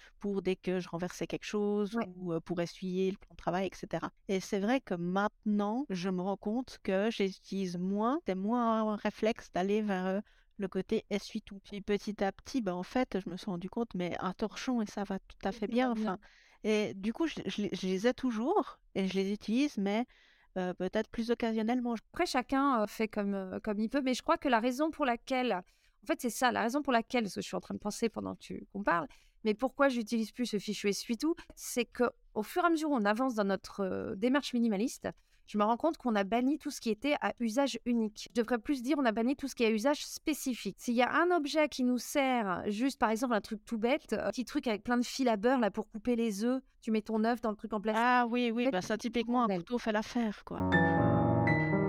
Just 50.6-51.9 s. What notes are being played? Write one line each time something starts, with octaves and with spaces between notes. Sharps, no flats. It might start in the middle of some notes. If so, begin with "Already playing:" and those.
Already playing: F#2
E3 A6
A#1
A#1
D#3 B6
G3